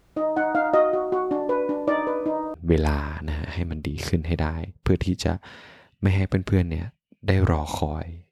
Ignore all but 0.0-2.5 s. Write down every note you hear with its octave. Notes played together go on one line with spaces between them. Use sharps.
D#4 D#5
D#4 F#5
D#4 F5
F#4 D#5
F#4
F#4
D4
B4
D4
D#4 D5
B4
D#4